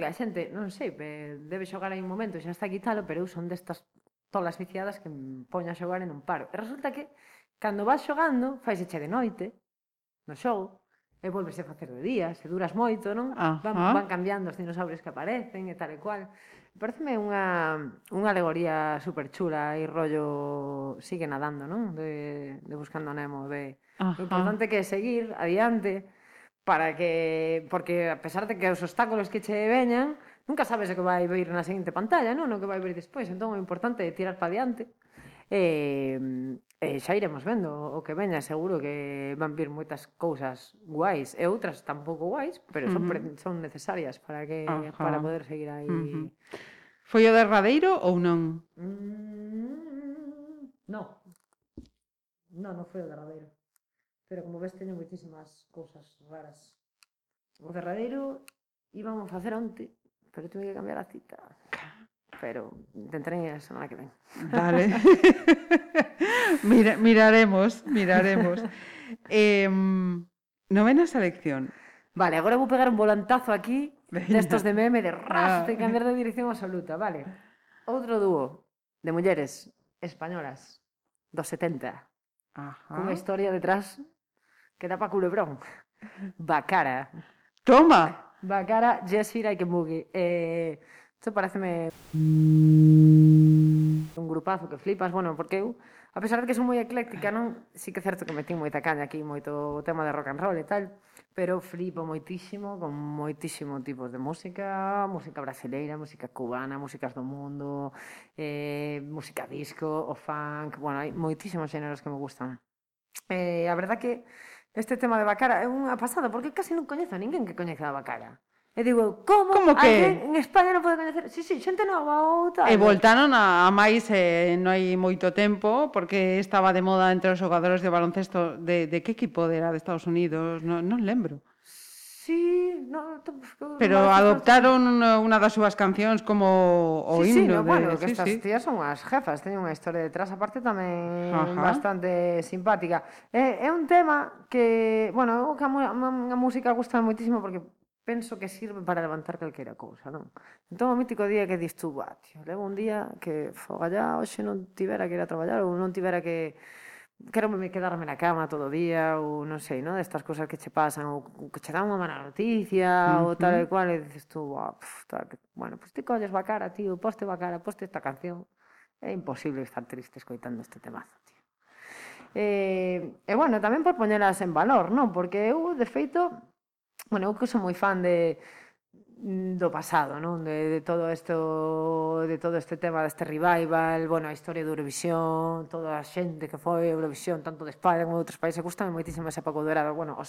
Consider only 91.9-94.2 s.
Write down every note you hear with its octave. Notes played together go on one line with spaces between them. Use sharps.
D#3